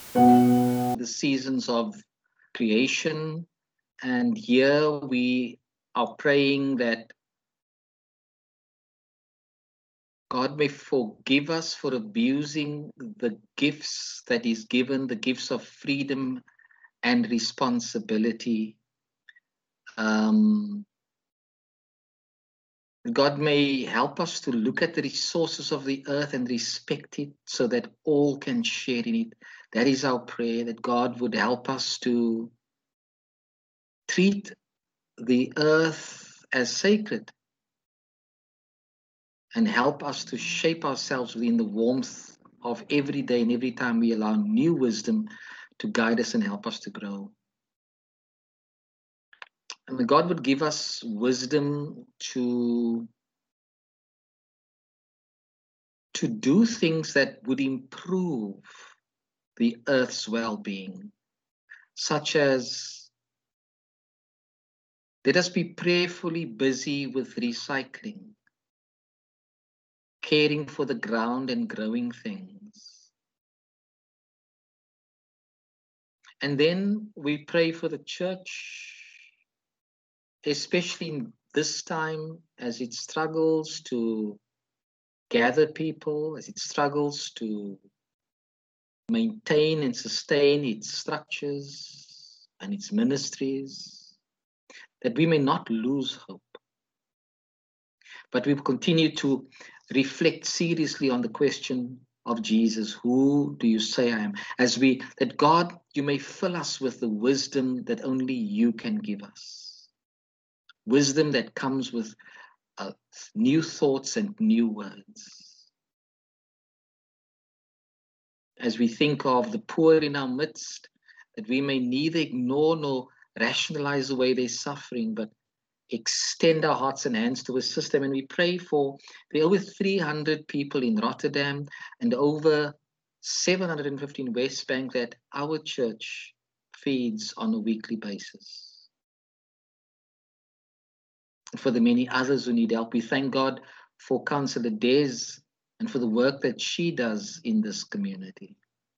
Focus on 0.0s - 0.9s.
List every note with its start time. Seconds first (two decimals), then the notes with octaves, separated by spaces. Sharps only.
0.15 B2 B3 F#5